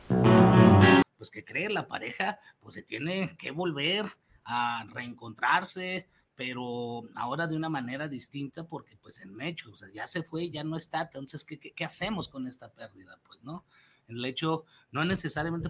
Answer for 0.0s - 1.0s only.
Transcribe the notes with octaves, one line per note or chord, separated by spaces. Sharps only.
B1
A2 F#3
B1
A2 F#3
G2
F#3 C#4 G4